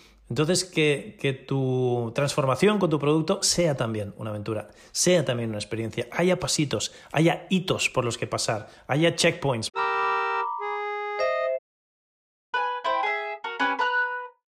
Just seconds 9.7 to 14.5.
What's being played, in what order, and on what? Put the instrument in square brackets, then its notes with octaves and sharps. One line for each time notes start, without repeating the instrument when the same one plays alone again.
[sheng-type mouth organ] G4 A#4 E6 [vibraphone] A#5 B5 D6
[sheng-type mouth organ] G#4
[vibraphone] C5 E5 [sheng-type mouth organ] D#5
[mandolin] B4 G#5
E4 C5 G5
G#4 E5
F#4 A#4
C#4 G4 B4 G#5
B4 A#5 F#6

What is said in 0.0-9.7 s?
Entonces, que, que, tu transformación con tu producto sea también una aventura, sea también una experiencia, haya pasitos, haya hitos por los que pasar, haya checkpoints